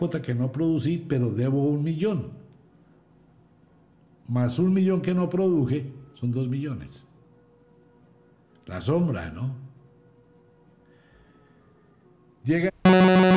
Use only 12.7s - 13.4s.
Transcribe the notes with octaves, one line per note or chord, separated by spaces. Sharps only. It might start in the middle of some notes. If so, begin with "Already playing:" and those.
F#3